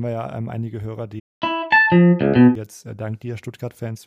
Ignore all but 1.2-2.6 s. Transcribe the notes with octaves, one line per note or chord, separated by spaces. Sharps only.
E4
A5
F3
C#2
B2